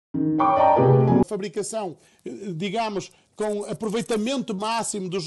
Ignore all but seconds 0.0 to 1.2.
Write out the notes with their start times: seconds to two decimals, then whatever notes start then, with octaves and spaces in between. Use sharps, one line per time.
0.14 D#3
0.38 C#5 G5 C#6 D6
0.56 D5 D#5 G5 A5 A#5
0.76 C3 A3 F4 G4 G#4 B4
1.07 B2 F#3 G3 G#5